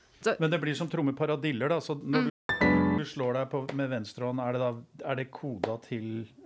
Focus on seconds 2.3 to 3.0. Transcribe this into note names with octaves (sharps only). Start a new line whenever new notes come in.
A6
F#2 C#3 G#3 B3 D4 B6